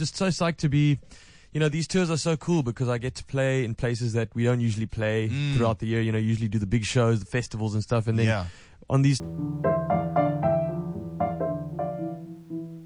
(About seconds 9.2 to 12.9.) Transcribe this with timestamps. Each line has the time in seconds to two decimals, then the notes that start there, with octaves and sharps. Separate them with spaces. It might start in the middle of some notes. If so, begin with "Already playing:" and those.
Already playing: E2
9.38 D3
9.64 E2 C5 E5
9.90 E2 D5 F5
10.16 D3 D5 F5
10.42 E2 E5 G5
10.68 F3
10.94 E2
11.20 E2 D5 F5
11.40 C5 E5
11.46 D3
11.72 F3
11.79 D5 F5
11.98 E3
12.25 E3
12.50 E3